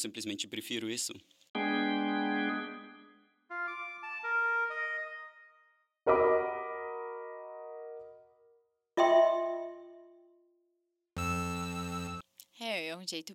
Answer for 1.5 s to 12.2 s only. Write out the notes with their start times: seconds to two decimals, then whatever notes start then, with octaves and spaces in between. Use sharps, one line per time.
1.55 G#3 B3 D4 G#4 G5
3.50 F4
3.67 D6
4.03 A5
4.24 A#4
4.70 D#5
6.06 F#4 A#4 D#5 B5 D6
8.97 F4 D#5 E5 G5 C6
11.17 F2 E6